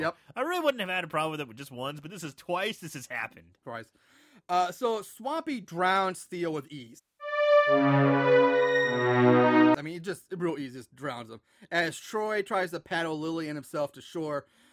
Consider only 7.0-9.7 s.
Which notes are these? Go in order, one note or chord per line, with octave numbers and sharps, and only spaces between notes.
D5
C#3
B4
A#6
B2
D#4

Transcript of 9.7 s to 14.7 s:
I mean, it just real easy, just drowns him. As Troy tries to paddle Lily and himself to shore,